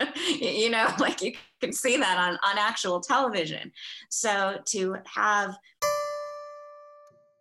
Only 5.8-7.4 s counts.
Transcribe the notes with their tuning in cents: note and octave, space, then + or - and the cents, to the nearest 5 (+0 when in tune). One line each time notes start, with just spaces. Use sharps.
D5 +0 C6 -45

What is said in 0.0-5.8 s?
you know, like you can see that on on actual television. So to have